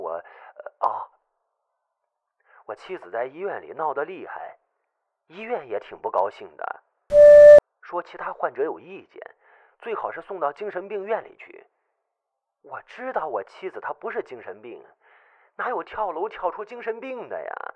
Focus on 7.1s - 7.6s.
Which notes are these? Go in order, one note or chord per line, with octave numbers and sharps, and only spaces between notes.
D5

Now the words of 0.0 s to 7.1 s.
我，哦，我妻子在医院里闹得厉害，医院也挺不高兴的，